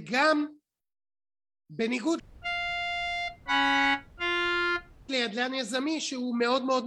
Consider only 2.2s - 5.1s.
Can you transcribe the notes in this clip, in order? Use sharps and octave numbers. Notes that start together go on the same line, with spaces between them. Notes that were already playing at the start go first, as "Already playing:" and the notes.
F5
C#4 F#5 B5
F4 F5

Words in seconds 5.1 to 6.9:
לנדל"ן יזמי שהוא מאוד מאוד